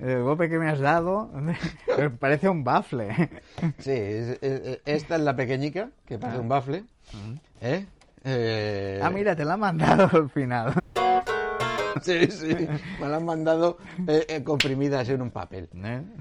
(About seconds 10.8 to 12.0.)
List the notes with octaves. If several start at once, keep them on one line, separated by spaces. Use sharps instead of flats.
F#3 A#3 B3 F#4
G#3 A3 A#4 F#5
A3 A#3 F4 A#4
E3 G#3 D#4 C5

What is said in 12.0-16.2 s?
Sí, sí, me la han mandado eh, eh comprimidas en un papel.